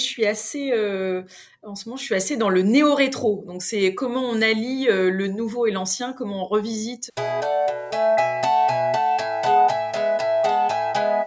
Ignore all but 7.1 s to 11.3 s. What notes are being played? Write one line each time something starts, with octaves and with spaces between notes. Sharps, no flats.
B2 E4 G#4
A3 D5 F#5
B2
A3 E5 G#5
B2 E5 G#5
A3 F#5 A5
B2 E5 G#5
A3 F#5 A5
A2 E5 G#5
G#3 B3 F#5 A5
A2 E5 G#5
G#3 B3 E5 G#5
A2 E5 G#5
G#3 B3 F#5 A5
A2 E5 G#5
G#3 B3 E5 G#5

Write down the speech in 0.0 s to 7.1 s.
suis assez, euh, en ce moment, je suis assez dans le néo-rétro. Donc, c'est comment on allie euh, le nouveau et l'ancien, comment on revisite